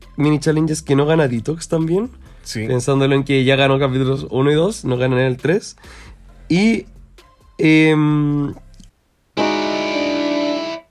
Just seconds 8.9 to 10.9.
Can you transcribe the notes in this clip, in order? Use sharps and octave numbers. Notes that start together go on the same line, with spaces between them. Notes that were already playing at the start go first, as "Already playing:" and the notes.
G#3 D#4 E4 F#4 D5
D4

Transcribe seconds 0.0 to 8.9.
mini challenges que no gana Detox también. Sí. Pensándolo en que ya ganó capítulos 1 y 2, no ganan el 3. Y em,